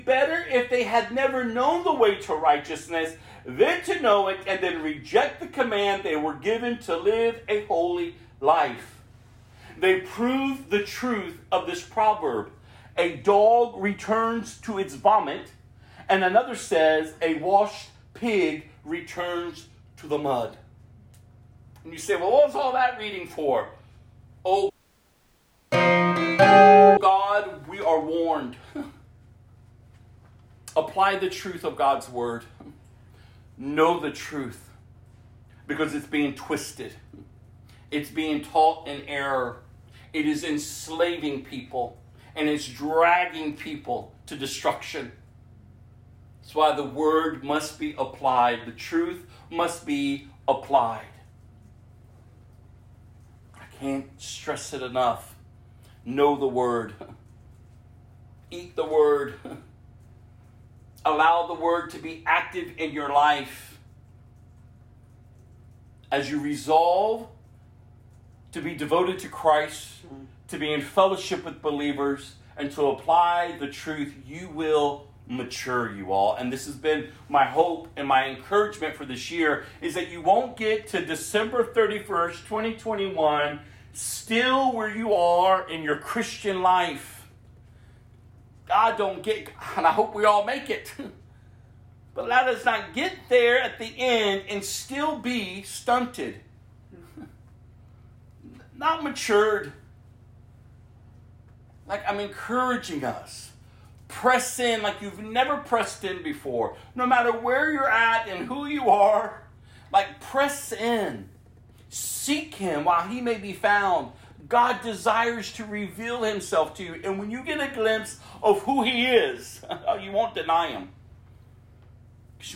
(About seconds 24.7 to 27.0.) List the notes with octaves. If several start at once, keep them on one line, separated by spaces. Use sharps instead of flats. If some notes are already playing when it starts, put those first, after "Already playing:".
F3 D#4
E4
G3 G#4